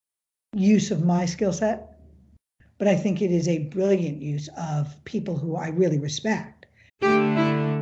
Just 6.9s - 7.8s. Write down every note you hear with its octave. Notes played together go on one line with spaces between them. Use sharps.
D3 A3 G4
E4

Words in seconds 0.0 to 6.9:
use of my skill set, but I think it is a brilliant use of people who I really respect